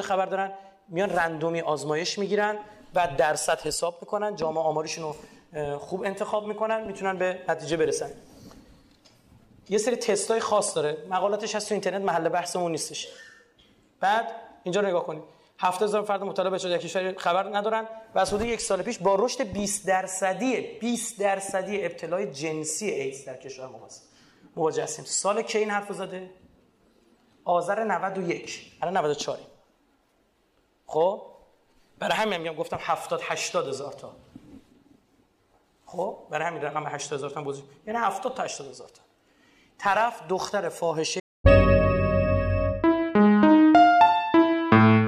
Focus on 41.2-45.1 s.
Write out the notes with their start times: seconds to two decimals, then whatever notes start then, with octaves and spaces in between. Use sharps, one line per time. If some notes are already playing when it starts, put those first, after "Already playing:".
41.44 G1 F#2 C#5 D#5 E7
42.84 E4
43.15 G#3
43.43 D#4
43.75 F5
44.01 A5
44.34 E4
44.72 A2